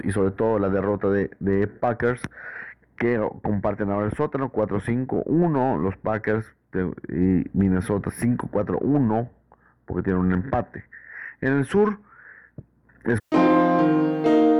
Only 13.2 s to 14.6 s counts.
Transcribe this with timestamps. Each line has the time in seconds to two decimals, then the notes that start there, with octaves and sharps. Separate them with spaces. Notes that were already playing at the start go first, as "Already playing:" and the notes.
13.32 F3 C4 D#4
13.79 D#3
14.24 A#3 D#4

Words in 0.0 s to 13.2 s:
y sobre todo la derrota de, de Packers que comparten ahora el sótano 4-5-1 los Packers y Minnesota 5-4-1 porque tienen un empate. En el sur es